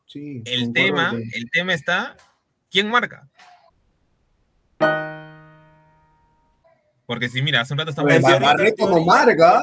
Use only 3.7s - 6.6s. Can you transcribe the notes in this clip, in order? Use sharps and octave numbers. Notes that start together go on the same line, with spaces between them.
D#3 D#5 F#6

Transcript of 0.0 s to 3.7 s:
Sí, El tema, el tema está, ¿quién marca?